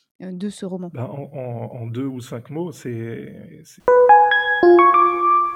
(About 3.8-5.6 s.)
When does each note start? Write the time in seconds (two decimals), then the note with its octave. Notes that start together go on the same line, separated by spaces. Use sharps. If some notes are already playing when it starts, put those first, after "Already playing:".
3.88 B4
4.09 G#5
4.31 G#6
4.63 F4
4.79 C#6
4.94 D6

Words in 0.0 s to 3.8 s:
de ce roman. Ben, en, deux ou cinq mots, c'est